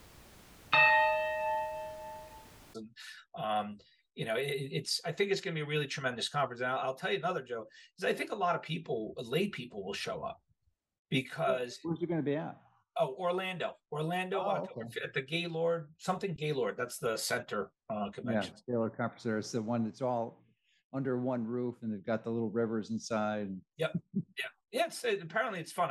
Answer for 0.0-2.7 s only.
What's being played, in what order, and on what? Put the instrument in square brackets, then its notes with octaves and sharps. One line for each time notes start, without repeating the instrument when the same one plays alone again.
[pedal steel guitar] D#5 A5 D#6